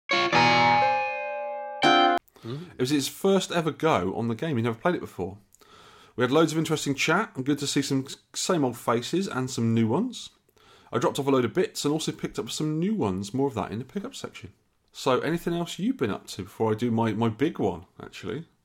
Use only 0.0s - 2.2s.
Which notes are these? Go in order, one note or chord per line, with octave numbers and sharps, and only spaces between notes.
F4 C#5
E2 B2 D5 G#5 A#5
C5
C4 D4 F4 G#4 F#5 G5 F#6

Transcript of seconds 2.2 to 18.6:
Mm. It was his first ever go on the game. he'd never played it before. We had loads of interesting chat and good to see some same old faces and some new ones. I dropped off a load of bits and also picked up some new ones. More of that in the pickup section. So, anything else you've been up to before I do my, my big one, actually?